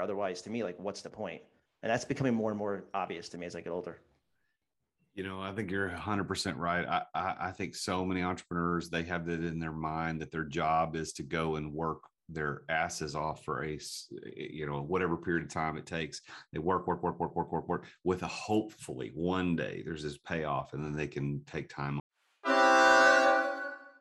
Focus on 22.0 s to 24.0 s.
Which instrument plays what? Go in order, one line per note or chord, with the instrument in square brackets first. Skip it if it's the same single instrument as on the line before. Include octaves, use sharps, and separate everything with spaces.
[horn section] C4 E4 G4 [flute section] C#4 F#6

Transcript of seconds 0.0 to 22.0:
Otherwise, to me, like what's the point? And that's becoming more and more obvious to me as I get older. You know, I think you're 100% right. I, I, I think so many entrepreneurs, they have that in their mind that their job is to go and work their asses off for a you know whatever period of time it takes they work work work work work work work with a hopefully one day there's this payoff and then they can take time